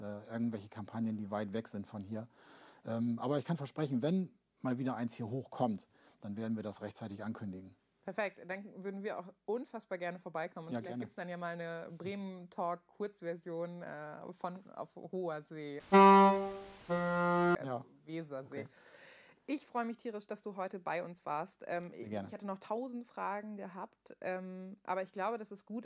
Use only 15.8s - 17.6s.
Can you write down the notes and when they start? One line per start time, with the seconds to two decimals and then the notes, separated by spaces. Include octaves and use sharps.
15.92 G3
16.91 F3